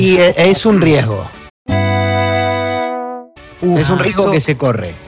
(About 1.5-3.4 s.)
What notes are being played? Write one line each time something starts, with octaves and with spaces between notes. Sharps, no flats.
G2 G3 B3 C#4 E4 F#5